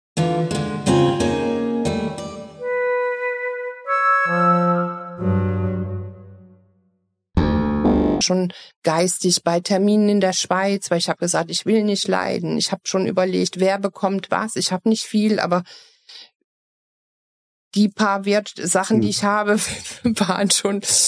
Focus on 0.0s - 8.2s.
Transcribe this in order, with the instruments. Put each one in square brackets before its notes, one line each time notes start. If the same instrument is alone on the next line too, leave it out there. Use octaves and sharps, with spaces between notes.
[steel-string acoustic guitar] D3 E3 F4
D3 G#3
G#2 C#3 C4 F4 G5 G#5
A#3 C#4 D#4 G#4 G#5
G3 A3
D5
[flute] B4
[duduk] C#5 [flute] E6
[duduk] F3
[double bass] G2 F#3
[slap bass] D2
[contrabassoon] G1